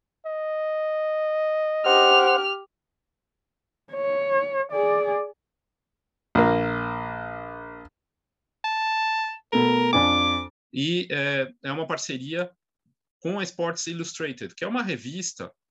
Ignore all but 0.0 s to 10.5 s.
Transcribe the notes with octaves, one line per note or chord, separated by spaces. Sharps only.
D#5
G4 C5 F#5 F6
C#5
G#4 D5
A#1 A#3
A5
B2 A3 A#4
F2 D4 G#5 D6